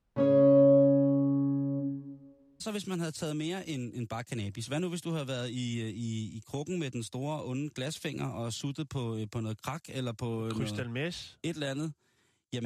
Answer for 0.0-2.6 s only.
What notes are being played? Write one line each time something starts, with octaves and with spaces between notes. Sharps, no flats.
C#3 C#4 C#5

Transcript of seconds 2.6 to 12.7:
så hvis man havde taget mere end, end bare cannabis? Hvad nu hvis du havde været i, i, i krukken med den store onde glasfinger og suttet på, øh, på noget krak eller på Crystal Meth, et eller andet? Jamen,